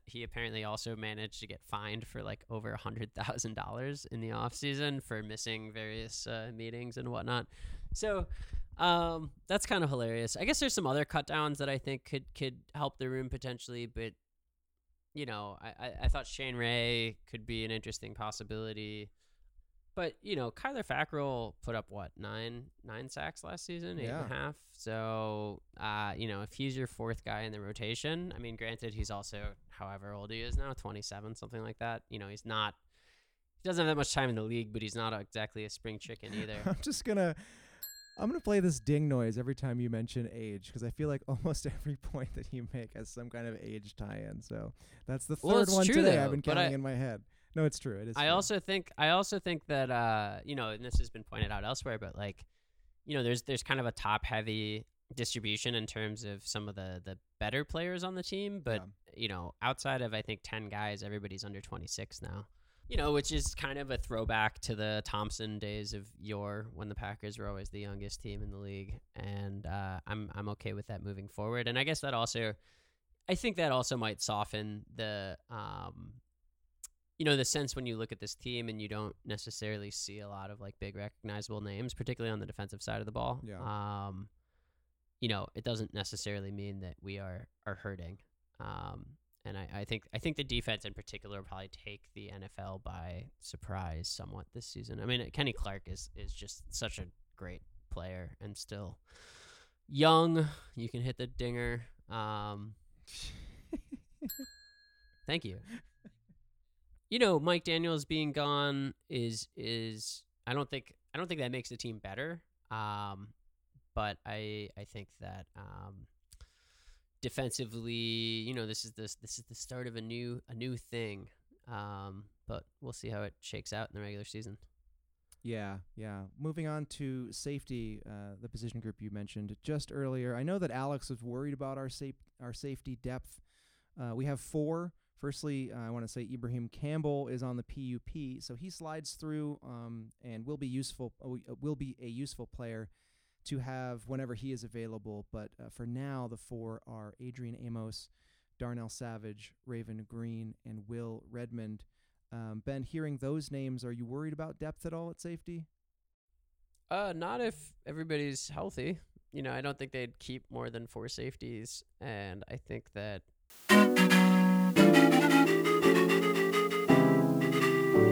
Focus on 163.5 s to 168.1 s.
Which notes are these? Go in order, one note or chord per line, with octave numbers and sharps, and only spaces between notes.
G#3 B3 D4 F#4
F#3
F#3
E3 G3 A3 D4 F4
C#4
C4
D4
C#4
G4
G#4
F3 A3 C#4 G4
F#4
G4
G#4
G4
G#4
G#4
C#3 E3 G#3 C4 E4 G4
G4
G#4
G4
A2 F#3 A3 D4 F#4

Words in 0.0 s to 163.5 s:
he apparently also managed to get fined for like over a hundred thousand dollars in the off season for missing various uh, meetings and whatnot. So um, that's kind of hilarious. I guess there's some other cut downs that I think could could help the room potentially, but you know, I, I thought Shane Ray could be an interesting possibility. But, you know, Kyler Fackrell put up what, nine nine sacks last season, eight Yeah. and a half. So uh, you know, if he's your fourth guy in the rotation, I mean, granted he's also however old he is now, twenty seven, something like that. You know, he's not he doesn't have that much time in the league, but he's not exactly a spring chicken either. I'm just gonna I'm gonna play this ding noise every time you mention age because I feel like almost every point that you make has some kind of age tie-in. So that's the third Well, one true, today though, I've been counting I- in my head. No, it's true. It is. I true. also think I also think that uh, you know, and this has been pointed out elsewhere, but like, you know, there's there's kind of a top heavy distribution in terms of some of the the better players on the team, but you know, outside of I think ten guys, everybody's under twenty six now. You know, which is kind of a throwback to the Thompson days of yore when the Packers were always the youngest team in the league, and uh, I'm I'm okay with that moving forward. And I guess that also, I think that also might soften the um, you know the sense when you look at this team and you don't necessarily see a lot of like big recognizable names, particularly on the defensive side of the ball. Yeah. Um, you know, it doesn't necessarily mean that we are are hurting. Um, and I, I think I think the defense in particular will probably take the NFL by surprise somewhat this season. I mean, Kenny Clark is is just such a great player and still young. You can hit the dinger. Um, thank you. You know, Mike Daniels being gone is is I don't think I don't think that makes the team better. Um, but I I think that um, defensively, you know, this is this this is the start of a new a new thing. Um, but we'll see how it shakes out in the regular season. Yeah, yeah. Moving on to safety, uh, the position group you mentioned just earlier. I know that Alex was worried about our safe our safety depth. Uh, we have four. Firstly, uh, I want to say Ibraheim Campbell is on the PUP, so he slides through um, and will be useful. Uh, will be a useful player to have whenever he is available. But uh, for now, the four are Adrian Amos, Darnell Savage, Raven Greene, and Will Redmond. Um, ben, hearing those names, are you worried about depth at all at safety? Uh, not if everybody's healthy. You know, I don't think they'd keep more than four safeties, and I think that